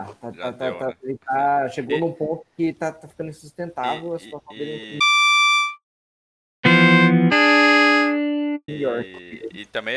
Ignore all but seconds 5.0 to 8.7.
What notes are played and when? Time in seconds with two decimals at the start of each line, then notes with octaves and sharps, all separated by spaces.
5.01 D6
6.65 E3 F3 B3 C5
7.32 D4 G#4